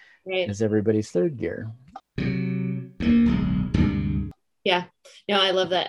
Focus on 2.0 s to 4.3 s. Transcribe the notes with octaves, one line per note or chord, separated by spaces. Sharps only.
C3 F#3
D2 A#3
D1 B1 G#3
D2 G2 C3 G#3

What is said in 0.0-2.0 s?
right. as everybody's third gear